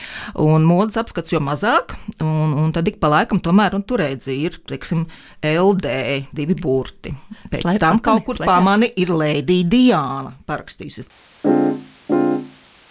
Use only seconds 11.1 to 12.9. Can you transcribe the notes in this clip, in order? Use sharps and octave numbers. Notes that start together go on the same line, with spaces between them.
D3 G#3 C4 F4
D3 G#3 C4 F4